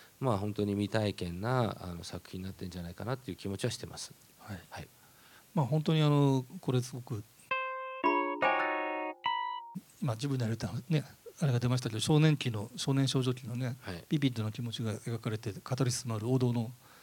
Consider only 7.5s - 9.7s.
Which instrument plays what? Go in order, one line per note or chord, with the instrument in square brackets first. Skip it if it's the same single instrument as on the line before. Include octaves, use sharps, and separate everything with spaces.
[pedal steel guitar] C5
[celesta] D4 G#4 A#5 [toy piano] F4 B5 [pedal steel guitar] C#5
[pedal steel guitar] D#4 F#4 C#5 [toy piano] C5 G5 G#5 [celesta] D6
[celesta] E6 F#6 A6
[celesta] A#5 [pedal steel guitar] B5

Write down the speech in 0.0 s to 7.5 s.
まあ、本当に未体験なあの作品になってるんじゃないかなっていう気持ちはしてます。はい、はいまあ、本当にあのこれすごく